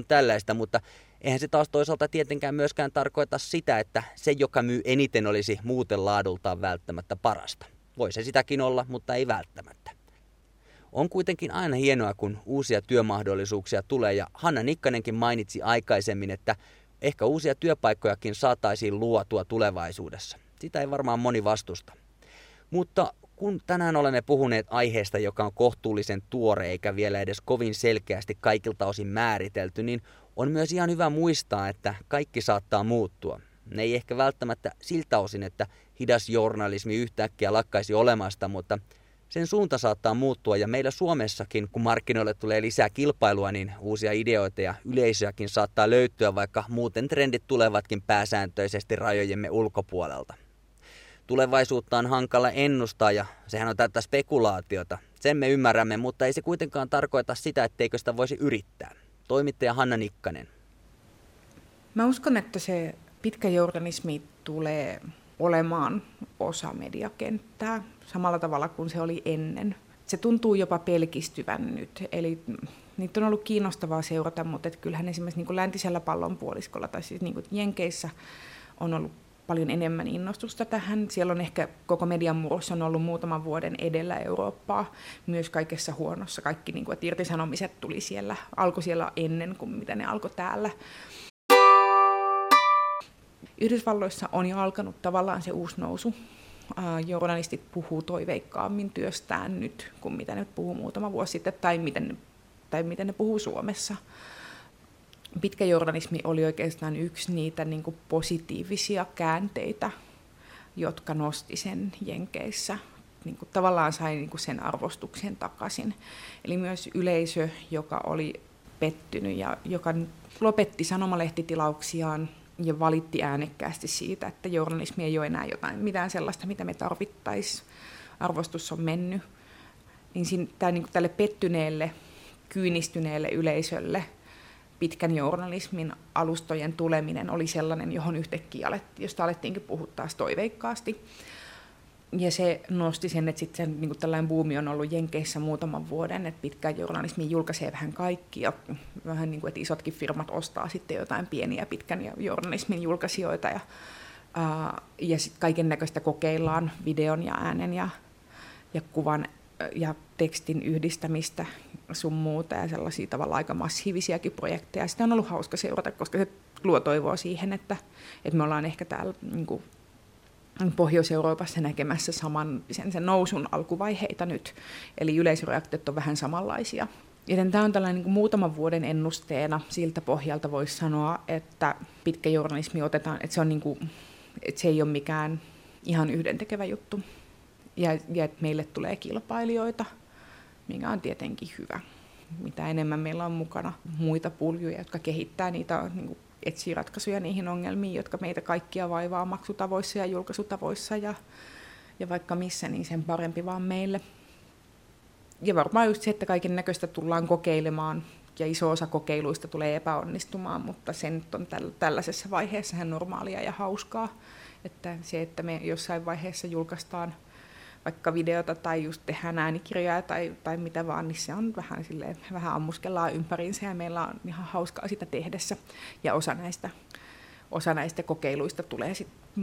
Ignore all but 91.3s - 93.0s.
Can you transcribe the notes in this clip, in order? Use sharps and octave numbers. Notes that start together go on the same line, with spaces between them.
G4 B4 D5 B5
D5 B5 D6